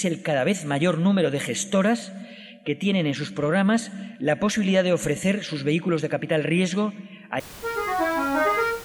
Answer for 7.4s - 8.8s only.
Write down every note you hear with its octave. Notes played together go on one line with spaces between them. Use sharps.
A#4
G#4
F#4
E4
C#4
D#4
G#4
A#4